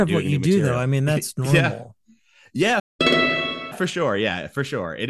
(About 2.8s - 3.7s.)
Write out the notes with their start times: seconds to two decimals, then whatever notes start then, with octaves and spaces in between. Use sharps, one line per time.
3.01 E5
3.06 C#6
3.12 E5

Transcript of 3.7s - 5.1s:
for sure. Yeah, for sure. It